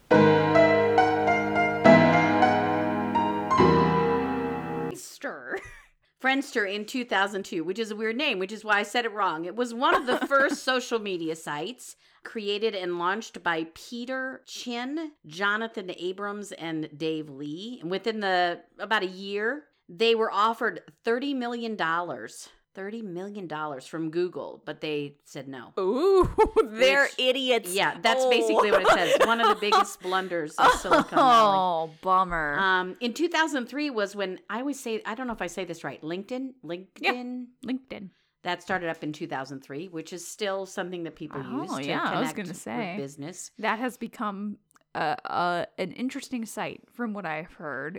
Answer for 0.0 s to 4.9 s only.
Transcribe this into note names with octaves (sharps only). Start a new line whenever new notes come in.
G#2 D#3 G#3 B4
E5
F#5
F5
F5
G#2 E3 G#3 B3 E5
F5
F#5
A#5
C6
E2 C3 E3 G3 A#3 B5